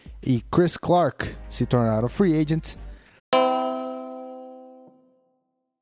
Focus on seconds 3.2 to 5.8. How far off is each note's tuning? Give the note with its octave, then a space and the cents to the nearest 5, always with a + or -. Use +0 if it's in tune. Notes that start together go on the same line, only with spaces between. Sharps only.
C4 -30 E4 +0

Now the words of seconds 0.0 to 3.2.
e Chris Clark se tornaram free agents.